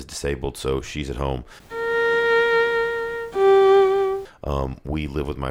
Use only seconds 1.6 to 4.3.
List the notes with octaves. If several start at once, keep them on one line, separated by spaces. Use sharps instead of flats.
A#4
G4